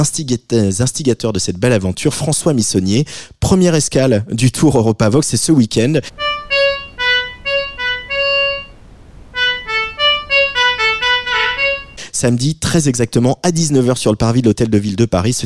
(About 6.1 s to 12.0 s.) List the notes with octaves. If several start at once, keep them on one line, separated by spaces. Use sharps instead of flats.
D5
C#5
B4
C#5
B4
C#5
B4
A4
D5
C#5
B4
A4
B4
B4
A4
B4
C#5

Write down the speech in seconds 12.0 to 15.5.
Samedi, très exactement, à 19h sur le parvis de l'Hôtel de Ville de Paris se